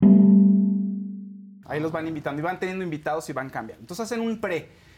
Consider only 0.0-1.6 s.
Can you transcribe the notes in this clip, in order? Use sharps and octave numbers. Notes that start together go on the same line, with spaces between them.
G3 A3 B3